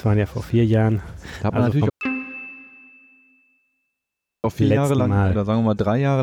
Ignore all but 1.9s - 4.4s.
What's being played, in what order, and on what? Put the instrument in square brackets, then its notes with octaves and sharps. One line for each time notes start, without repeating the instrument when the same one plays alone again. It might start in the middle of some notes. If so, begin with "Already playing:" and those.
[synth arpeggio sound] C4 G#4 D#6 [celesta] E7